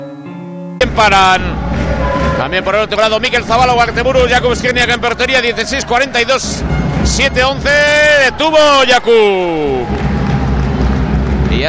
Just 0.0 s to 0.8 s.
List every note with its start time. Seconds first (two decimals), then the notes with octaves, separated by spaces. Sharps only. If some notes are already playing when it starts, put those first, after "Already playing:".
Already playing: D3 C#4
0.26 F3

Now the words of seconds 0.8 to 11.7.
en Paran. También por el otro lado Miquel Zavala, Guarteburu, Jakub Skriniak en portería, 16-42, 7-11, detuvo Jakub. Y ya